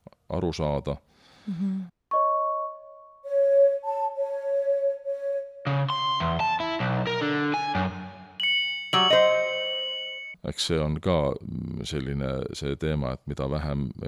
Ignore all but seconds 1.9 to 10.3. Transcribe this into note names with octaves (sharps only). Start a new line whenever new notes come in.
C#5 D#5 C#6
C#5
A5
C#5
C#5
C#3
C6
E2
A5
E4
B1
A#4
D3
G#5
F#2
C#7 F#7
F#3 G3 F#7
C5 D#5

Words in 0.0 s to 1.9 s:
aru saada -hmm.